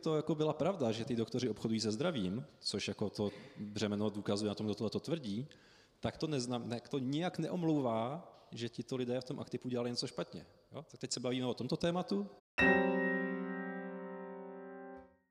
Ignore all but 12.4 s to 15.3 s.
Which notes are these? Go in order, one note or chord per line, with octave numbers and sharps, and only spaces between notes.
F#3 G3 C4 A#6 E7